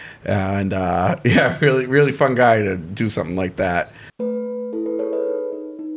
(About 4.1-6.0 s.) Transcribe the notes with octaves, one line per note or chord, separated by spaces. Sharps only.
A3 B4
A3
E4 A4
B4
G#4 A4 C#5
B4 D#5
D#4
D#4
D#4